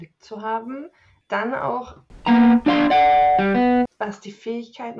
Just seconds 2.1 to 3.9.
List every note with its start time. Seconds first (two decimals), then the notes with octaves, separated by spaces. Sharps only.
2.26 A#3 B3 A#5
2.66 D4 F4 D5 F5 G5 C6
2.90 D5 F#5
3.39 G3
3.55 B3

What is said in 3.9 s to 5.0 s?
was die Fähigkeiten